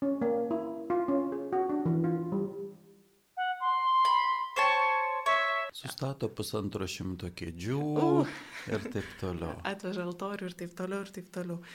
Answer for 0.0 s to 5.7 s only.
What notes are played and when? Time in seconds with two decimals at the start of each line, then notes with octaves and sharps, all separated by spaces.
0.02 C#4
0.22 A#3
0.51 E4
0.90 F4
1.08 C#4
1.32 G#4
1.53 F#4
1.70 D4
1.85 E3
2.04 F4
2.32 G3
3.37 F#5
3.60 C6
4.05 B5
4.56 C5 C#5 A5 C#6
5.26 C#5 E5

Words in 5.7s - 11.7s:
Sustato pusantro šimto kėdžių uh, ir taip toliau. Atveža altorių ir taip toliau ir taip toliau.